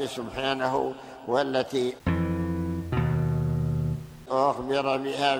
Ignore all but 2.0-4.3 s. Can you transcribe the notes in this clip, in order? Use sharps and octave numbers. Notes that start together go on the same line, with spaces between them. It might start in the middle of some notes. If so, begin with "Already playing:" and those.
F2 E3
D#2 B2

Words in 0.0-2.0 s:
سبحانه والتي